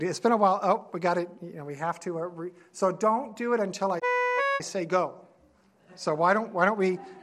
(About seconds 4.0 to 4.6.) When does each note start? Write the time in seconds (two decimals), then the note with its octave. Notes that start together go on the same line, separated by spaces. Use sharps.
4.03 B4
4.38 C#5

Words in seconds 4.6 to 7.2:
say go. So why don't, why don't we